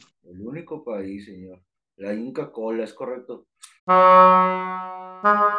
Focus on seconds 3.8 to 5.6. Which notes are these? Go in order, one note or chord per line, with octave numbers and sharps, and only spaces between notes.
F#3
G#3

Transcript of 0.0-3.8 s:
el único país, señor. La Inca Cola, es correcto.